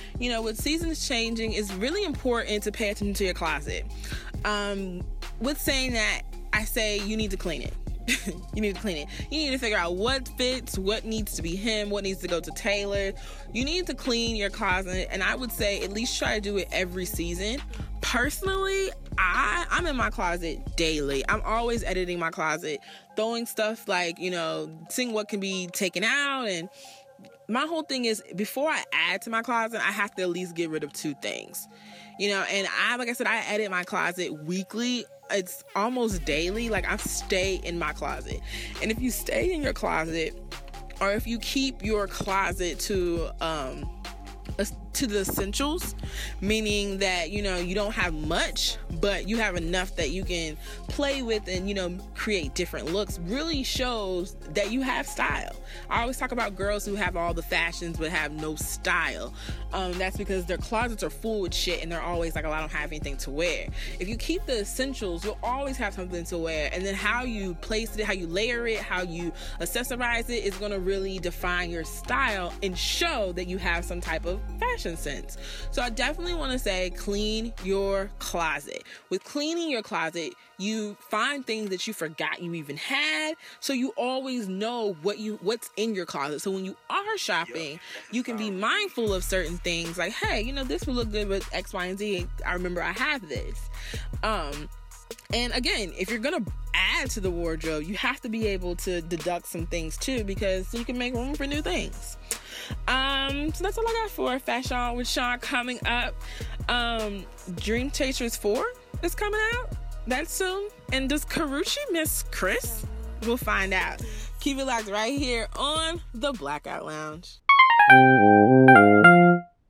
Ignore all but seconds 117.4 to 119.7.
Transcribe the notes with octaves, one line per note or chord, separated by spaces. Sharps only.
C#6
C6
A#5
G#5
C3 G5
G#2
C3
G5
G#2 F5
F3 F5